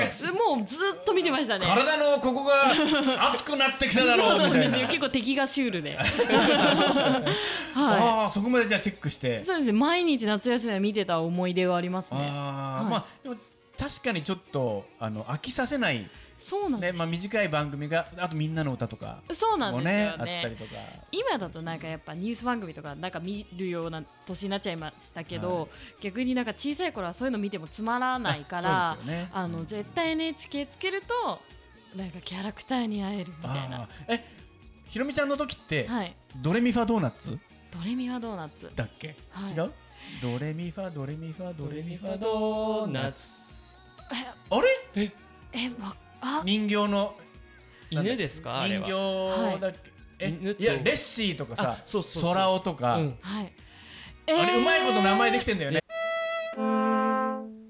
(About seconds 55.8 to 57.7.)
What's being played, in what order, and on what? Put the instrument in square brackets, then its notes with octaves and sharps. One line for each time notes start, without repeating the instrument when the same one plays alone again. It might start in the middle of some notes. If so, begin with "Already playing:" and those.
[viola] E5
[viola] A3 [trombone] C4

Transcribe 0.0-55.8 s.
もうずーっと見てましたね。体のここが熱くなってきただろそうなんうみたいな。ですよ。結構敵がシュールで。はい。ああそこまでじゃあチェックして。そうですね。毎日夏休みは見てた思い出はありますね。ああ、はい。まあでも確かにちょっとあの飽きさせないねそうなんです、まあ短い番組があとみんなの歌とかそうなんもですよね。あったりねとか。今だとなんかやっぱニュース番組とかなんか見るような年になっちゃいましたけど、はい。逆になんか小さい頃はそういうの見てもつまらないからあね。あの絶対 NHK つけると なんかキャラクターに会えるみたいな。えひろみちゃんの時って、はい。ドレミファドーナツ？ドレミファドーナツ。だっけ、はい。違う？ドレミファドレミファドレミファドドーーナツ。あれ？えわあ人形の犬ですかあれ人は形だっけ、えいやレッシーとかさあそうそうそう空尾とか、うん。はい。あれうまいこと名前できてんだよね。